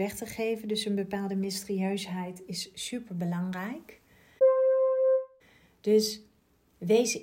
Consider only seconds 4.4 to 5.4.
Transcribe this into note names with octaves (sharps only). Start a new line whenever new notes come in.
C5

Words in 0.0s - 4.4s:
weg te geven. Dus een bepaalde mysterieusheid is super belangrijk.